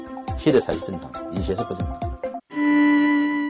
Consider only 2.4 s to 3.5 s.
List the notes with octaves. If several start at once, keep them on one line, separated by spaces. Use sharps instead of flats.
D4 B5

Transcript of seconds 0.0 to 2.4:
现在才是正常，以前是不正常。